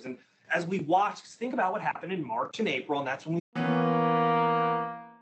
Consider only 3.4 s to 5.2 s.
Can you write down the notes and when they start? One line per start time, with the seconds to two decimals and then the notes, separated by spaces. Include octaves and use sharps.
3.55 E3 A#3 B3 C#4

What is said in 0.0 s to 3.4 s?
And as we watch, think about what happened in March and April, and that's when we